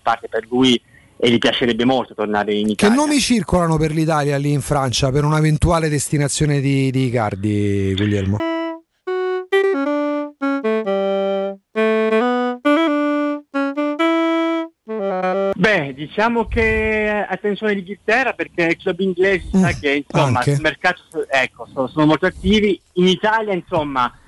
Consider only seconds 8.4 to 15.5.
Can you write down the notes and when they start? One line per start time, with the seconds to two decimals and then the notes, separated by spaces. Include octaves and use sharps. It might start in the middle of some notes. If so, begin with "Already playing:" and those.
Already playing: E4
9.07 F#4
9.53 G4
9.63 G4
9.74 C#4
9.86 D4
10.42 C#4
10.64 A3
10.86 G3
11.76 A3
12.11 A3
12.20 B3
12.65 D4
12.77 E4
12.88 D4
13.55 C#4
13.77 D4
13.99 E4
14.89 A3
15.00 G3
15.11 F#3
15.23 F#3
15.33 G3